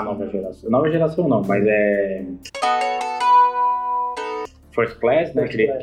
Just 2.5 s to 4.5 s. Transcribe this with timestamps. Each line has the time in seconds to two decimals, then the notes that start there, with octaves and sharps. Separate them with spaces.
2.55 C#5
2.62 B3 F#4 A4 D#5
2.81 C#5
3.01 A4
3.20 B4
4.17 B3 D#4 A4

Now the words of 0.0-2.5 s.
A nova geração. Nova geração não, mas é